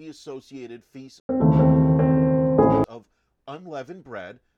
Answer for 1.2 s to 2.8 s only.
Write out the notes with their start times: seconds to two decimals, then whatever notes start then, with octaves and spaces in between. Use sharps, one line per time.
1.29 C4
1.40 D#2 C#3 E3 A3
1.59 C4
1.99 C4
2.58 A1 A2 E3 G#4